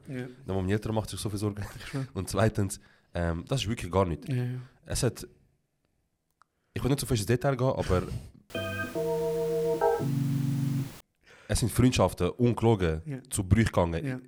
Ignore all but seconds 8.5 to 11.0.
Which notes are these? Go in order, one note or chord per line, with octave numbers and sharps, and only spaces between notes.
G2 B3 E4 D#6 G6
E3 E4 A#4
G#4 A#4 E5 G5
A#2 C#3 E3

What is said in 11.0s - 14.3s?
es sind Freundschaften ungelogen zu Brüch gegangen.